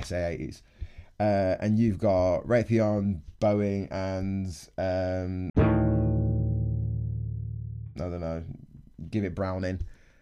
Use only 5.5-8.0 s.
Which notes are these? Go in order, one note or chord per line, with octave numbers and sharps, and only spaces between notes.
D2 A2 D#3 E3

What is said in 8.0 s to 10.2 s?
I don't know, give it Browning